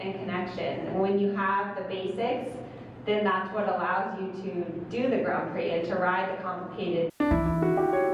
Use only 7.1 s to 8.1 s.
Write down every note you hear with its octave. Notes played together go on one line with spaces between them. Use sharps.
D4
E3 E4
E4
F#4
G4
C#5